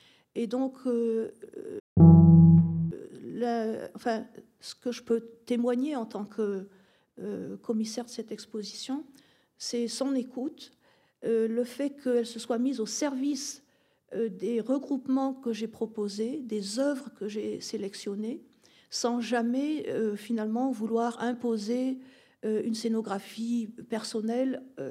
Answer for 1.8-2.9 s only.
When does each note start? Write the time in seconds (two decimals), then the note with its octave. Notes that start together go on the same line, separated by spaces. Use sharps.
1.97 F#2 E3